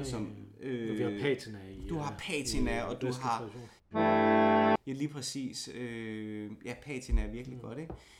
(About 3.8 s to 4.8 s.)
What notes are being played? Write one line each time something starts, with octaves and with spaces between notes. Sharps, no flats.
G2 E3 A3 E4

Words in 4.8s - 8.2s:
Ja, lige præcis. Øh, ja, patina er virkelig mm. godt, ikke?